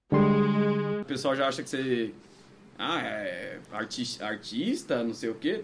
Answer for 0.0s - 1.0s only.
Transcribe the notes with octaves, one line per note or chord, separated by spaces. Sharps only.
D3 G3 G#3 C6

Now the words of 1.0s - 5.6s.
O pessoal já acha que você. Ah, é artista, artista não sei o quê.